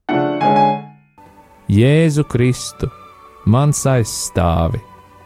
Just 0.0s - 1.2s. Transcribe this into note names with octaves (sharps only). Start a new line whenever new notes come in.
C#3 F3 A3 D4 F#5
D3 G#3 C#4 G#5
G#5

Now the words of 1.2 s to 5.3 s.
Jēzu Kristu, mans aizstāvi.